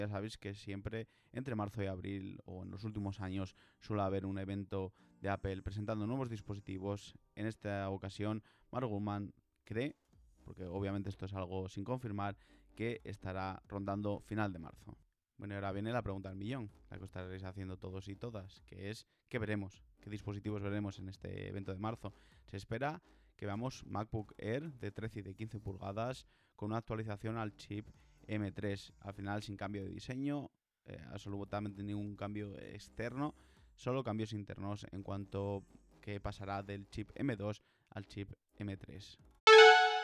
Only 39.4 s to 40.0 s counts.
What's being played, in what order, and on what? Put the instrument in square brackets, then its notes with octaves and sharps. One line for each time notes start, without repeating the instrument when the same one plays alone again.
[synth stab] A4
G#5
F#5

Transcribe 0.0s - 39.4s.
Ya sabéis que siempre entre marzo y abril o en los últimos años suele haber un evento de Apple presentando nuevos dispositivos. En esta ocasión, Mark Gurman cree, porque obviamente esto es algo sin confirmar, que estará rondando final de marzo. Bueno, y ahora viene la pregunta del millón, la que estaréis haciendo todos y todas, que es ¿qué veremos? ¿Qué dispositivos veremos en este evento de marzo? Se espera que veamos MacBook Air de 13 y de 15 pulgadas con una actualización al chip M3, al final sin cambio de diseño, eh, absolutamente ningún cambio externo, solo cambios internos en cuanto que pasará del chip M2 al chip M3